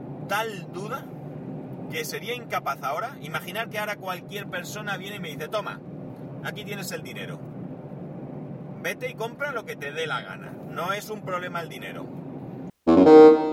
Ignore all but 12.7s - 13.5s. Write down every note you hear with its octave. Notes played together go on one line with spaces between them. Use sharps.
E2
F#2
D#3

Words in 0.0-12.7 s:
tal duda que sería incapaz ahora, imaginar que ahora cualquier persona viene y me dice, toma, aquí tienes el dinero. Vete y compra lo que te dé la gana. No es un problema el dinero.